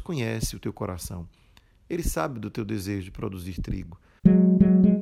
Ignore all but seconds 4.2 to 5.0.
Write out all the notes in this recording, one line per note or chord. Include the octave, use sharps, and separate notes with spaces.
F#3 G#3
F#3 G#3
G#3